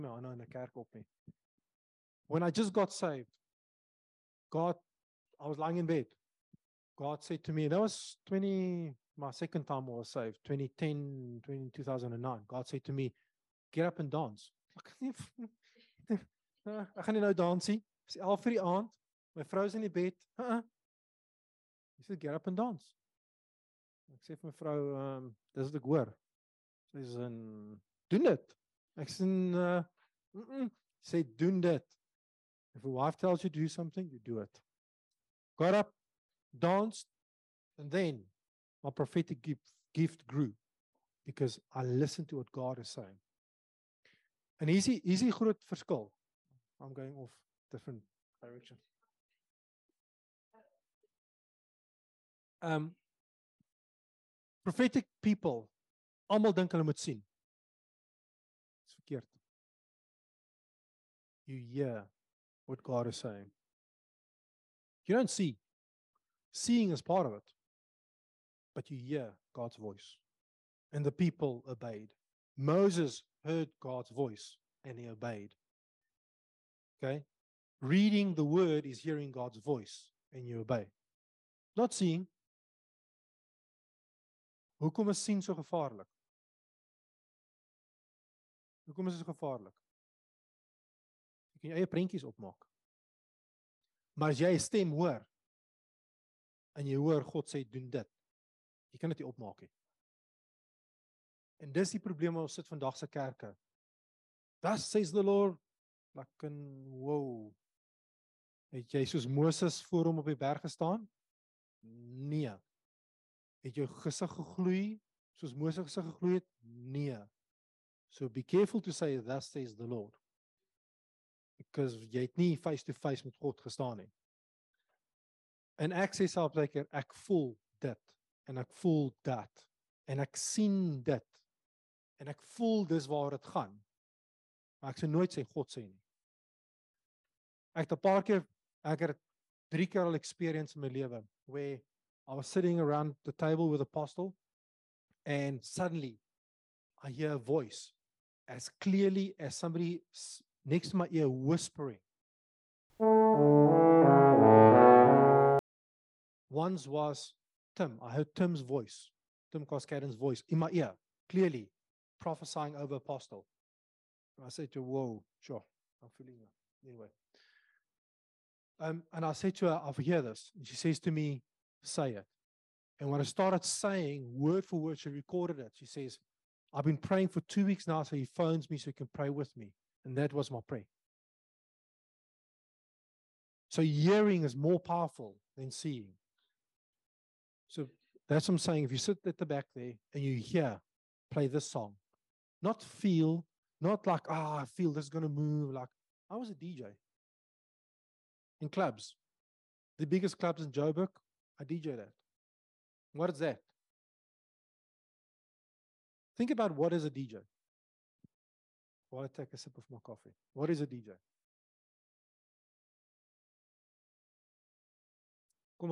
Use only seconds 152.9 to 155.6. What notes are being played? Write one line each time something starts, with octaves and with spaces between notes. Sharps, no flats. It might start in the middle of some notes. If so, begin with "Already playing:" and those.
A3
D3
E3
C#3
A2
B2
C#3